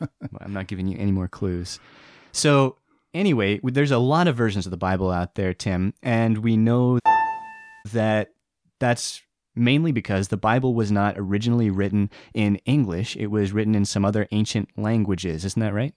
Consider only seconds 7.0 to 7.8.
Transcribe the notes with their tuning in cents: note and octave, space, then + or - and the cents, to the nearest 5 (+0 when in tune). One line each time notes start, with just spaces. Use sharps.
A5 +10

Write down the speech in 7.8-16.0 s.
that that's mainly because the Bible was not originally written in English. It was written in some other ancient languages. Isn't that right?